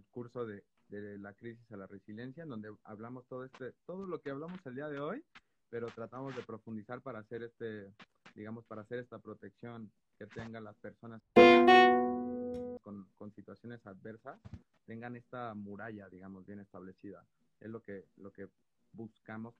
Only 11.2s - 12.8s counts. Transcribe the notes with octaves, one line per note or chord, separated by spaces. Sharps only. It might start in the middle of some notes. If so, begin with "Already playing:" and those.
B3 F4 B4
F#4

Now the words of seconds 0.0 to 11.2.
curso de, la crisis a la resiliencia, en donde hablamos todo este, todo lo que hablamos el día de hoy, pero tratamos de profundizar para hacer este, digamos, para hacer esta protección que tengan las personas